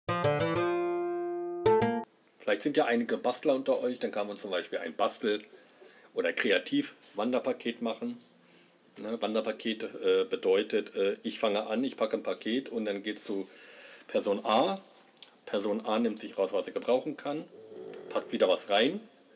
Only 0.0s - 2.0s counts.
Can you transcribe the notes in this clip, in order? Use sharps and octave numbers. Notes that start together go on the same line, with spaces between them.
F3
D3
E3
F3
A3
A#3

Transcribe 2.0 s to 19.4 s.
vielleicht sind ja einige Bastler unter euch, dann kann man zum Beispiel ein Bastel- oder Kreativ-Wanderpaket machen. Ne, Wanderpaket äh, bedeutet, äh, ich fange an, ich packe ein Paket und dann geht es zu Person A. Person A nimmt sich raus, was sie gebrauchen kann, packt wieder was rein.